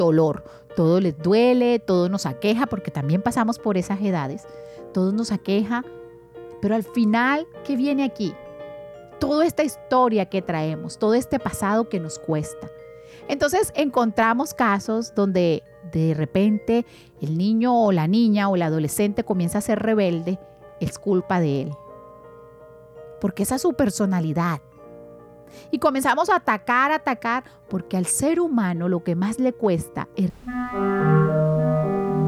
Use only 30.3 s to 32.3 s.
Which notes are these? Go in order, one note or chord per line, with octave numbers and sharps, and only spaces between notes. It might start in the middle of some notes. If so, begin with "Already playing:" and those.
B3
G3
D#3
D#3
B3
G3
D#3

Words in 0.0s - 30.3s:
dolor. Todo les duele, todo nos aqueja, porque también pasamos por esas edades. Todo nos aqueja. Pero al final, ¿qué viene aquí? Toda esta historia que traemos, todo este pasado que nos cuesta. Entonces encontramos casos donde de repente el niño o la niña o el adolescente comienza a ser rebelde, es culpa de él. Porque esa es su personalidad. Y comenzamos a atacar, atacar, porque al ser humano lo que más le cuesta es